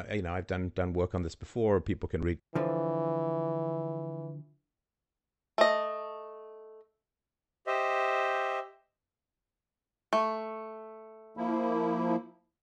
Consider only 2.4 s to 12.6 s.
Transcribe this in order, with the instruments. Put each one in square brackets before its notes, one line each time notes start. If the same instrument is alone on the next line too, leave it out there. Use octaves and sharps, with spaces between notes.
[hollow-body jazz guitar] D3 F3 [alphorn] E3
[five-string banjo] A3 D#5
[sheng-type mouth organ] G4 C5 D#5 E5
[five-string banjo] A3
[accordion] F3 A#3 E4